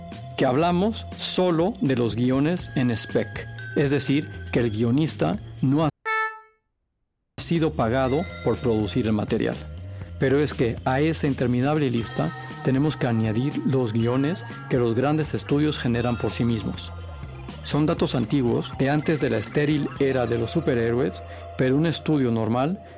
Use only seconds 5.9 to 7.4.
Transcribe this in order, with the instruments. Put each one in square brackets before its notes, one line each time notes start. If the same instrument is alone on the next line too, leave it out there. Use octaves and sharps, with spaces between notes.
[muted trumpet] A4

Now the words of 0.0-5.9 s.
que hablamos solo de los guiones en spec, es decir, que el guionista no ha